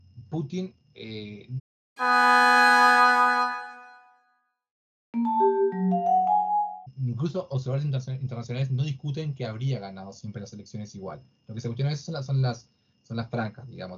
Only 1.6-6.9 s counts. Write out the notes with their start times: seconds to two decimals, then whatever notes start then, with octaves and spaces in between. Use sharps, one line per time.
2.01 B3 G#5
5.14 A#3
5.25 A5
5.40 G4
5.72 F#3
5.91 F5
6.06 F#5
6.27 G#5